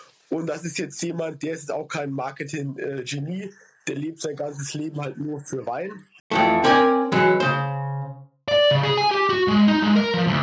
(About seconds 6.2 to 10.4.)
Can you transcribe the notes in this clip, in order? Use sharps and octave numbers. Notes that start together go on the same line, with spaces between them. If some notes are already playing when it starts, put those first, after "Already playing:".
F2 E3 A3
C4 C#4 A#4 D5 G5 G#5
E3 F#3 G#3 C#4
C#3 C5
D5
C#3
G#4
G#5
G4
F#4
G#3
D#4
G#3
A#4
F3
D2